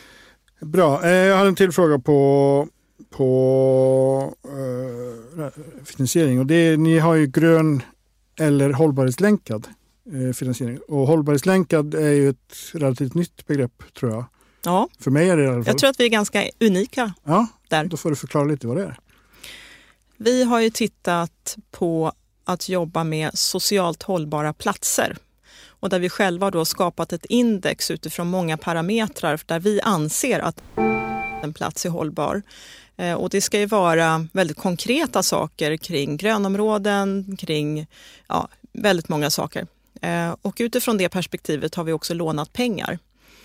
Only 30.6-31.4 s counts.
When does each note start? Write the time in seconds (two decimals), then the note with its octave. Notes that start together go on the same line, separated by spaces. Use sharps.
30.77 A3 G5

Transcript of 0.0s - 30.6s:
Bra, eh, jag har en till fråga på, på uh, finansiering. Och det ni har ju grön eller hållbarhetslänkad finansiering. Och hållbarhetslänkad är ju ett relativt nytt begrepp tror jag. Ja. För mig är det i alla fall. Jag tror att vi är ganska unika ja, där. Då får du förklara lite vad det är. Vi har ju tittat på att jobba med socialt hållbara platser och där vi själva då skapat ett index utifrån många parametrar där vi anser att